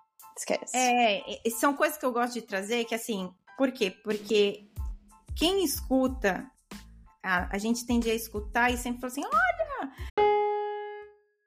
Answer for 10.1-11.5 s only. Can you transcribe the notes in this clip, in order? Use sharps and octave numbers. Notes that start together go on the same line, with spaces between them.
G#4